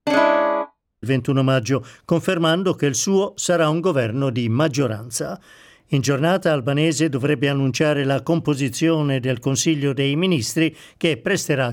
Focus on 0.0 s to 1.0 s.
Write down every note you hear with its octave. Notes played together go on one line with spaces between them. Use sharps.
G#3 C#4 D4 E4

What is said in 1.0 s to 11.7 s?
21 maggio, confermando che il suo sarà un governo di maggioranza. In giornata Albanese dovrebbe annunciare la composizione del Consiglio dei Ministri che presterà